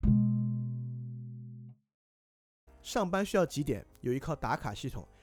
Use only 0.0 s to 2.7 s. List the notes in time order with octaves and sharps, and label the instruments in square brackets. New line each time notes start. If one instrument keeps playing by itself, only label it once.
[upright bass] B2 G#3